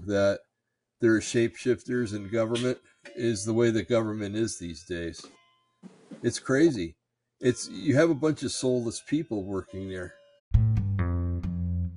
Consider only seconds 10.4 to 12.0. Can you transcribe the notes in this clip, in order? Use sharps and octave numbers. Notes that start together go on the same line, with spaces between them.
A2
G2
F2
F2